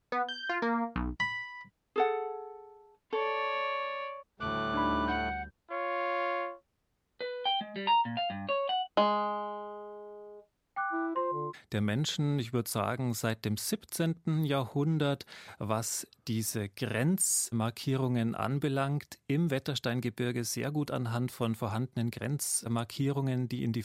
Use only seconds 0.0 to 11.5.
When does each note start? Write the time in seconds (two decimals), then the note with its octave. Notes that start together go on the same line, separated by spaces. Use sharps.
0.12 B3
0.29 G6
0.49 F4
0.62 A#3
0.96 B1
1.20 B5
1.96 G#4 A4 F#5
3.13 A4 C#5 D5
4.41 D2 A2 G3 A3 D6 F#6
4.74 D4 D#4 B5
5.08 F#5 G6
5.71 F4 C#5
7.21 B4
7.45 G5
7.61 G#3
7.76 G3
7.87 A#5
8.05 A#2
8.17 F5
8.30 G2
8.49 C#5
8.69 F#5
8.97 G#3
10.76 G5 D6 F#6
10.92 E4
11.16 F4 C5 C6
11.33 D3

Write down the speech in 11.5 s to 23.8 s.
der Menschen, ich würde sagen, seit dem 17. Jahrhundert, was diese Grenzmarkierungen anbelangt, im Wettersteingebirge sehr gut anhand von vorhandenen Grenzmarkierungen, die in die